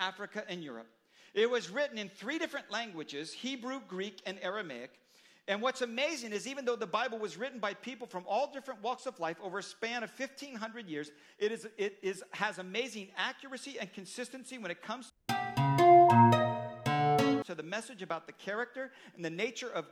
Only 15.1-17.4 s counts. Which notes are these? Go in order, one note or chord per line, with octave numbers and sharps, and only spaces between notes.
G4
C#3
F4
A#2
D#5
D3
C#4